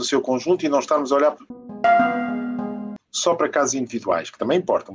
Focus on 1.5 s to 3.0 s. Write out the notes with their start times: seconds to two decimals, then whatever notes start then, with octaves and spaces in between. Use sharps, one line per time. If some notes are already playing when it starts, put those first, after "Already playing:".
Already playing: B3
1.69 G#3
1.84 F5
2.00 B3
2.28 G#3
2.59 G#3